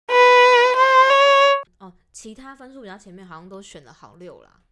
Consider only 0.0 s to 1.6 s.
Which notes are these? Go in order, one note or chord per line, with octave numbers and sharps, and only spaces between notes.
B4
C5
C#5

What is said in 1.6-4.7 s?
哦，其他分数比较前面好像都选了好六啦。